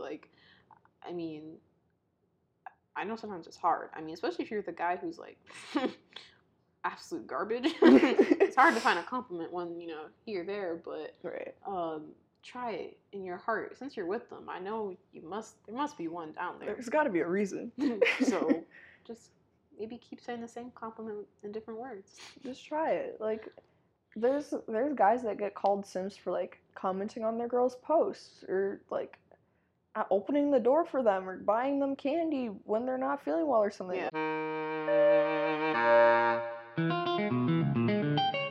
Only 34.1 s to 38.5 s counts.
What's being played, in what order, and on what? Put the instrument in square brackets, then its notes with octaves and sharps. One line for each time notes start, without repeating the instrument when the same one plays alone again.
[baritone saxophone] D#3
[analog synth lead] D5
[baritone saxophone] A#2 [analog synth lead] D5
[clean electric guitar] E3
F4
F4
G#3
B2
E3
C#2
A#2
G#3
D3
G5
C#5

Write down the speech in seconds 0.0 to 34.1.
Like, I mean, I know sometimes it's hard. I mean, especially if you're the guy who's like absolute garbage. it's hard to find a compliment when you know here there, but right. um, try it in your heart since you're with them. I know you must. There must be one down there. There's got to be a reason. so just maybe keep saying the same compliment in different words. just try it. Like there's there's guys that get called simps for like commenting on their girls' posts or like opening the door for them or buying them candy when they're not feeling well or something. Yeah.